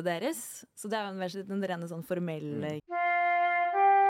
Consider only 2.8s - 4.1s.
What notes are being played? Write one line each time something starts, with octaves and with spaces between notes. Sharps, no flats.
F4
G4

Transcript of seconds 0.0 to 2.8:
deres. Så det er jo en, den rene sånn formelle